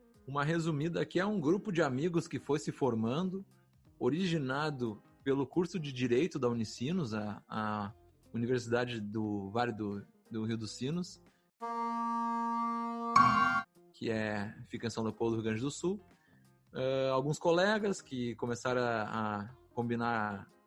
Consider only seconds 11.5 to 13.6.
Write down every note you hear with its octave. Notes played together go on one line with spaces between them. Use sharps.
A#3
F5 G5 C#6